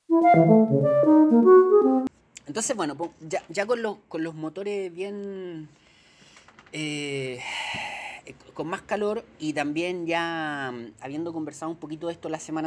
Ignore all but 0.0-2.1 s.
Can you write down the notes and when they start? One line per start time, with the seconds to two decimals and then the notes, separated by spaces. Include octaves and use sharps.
0.10 E4
0.23 F5
0.35 E3
0.48 A3
0.69 C#3
0.82 D5
1.05 D#4
1.30 A#3
1.44 F#4
1.70 G#4
1.83 C4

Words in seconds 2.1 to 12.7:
Entonces, bueno, ya, con, los motores bien... Eh, con más calor y también ya mm, habiendo conversado un poquito de esto la semana